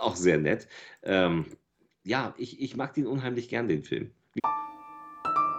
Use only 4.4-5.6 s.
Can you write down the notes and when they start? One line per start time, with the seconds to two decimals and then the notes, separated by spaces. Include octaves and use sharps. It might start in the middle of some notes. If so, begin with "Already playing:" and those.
4.44 A5 D6
5.25 E6
5.36 D6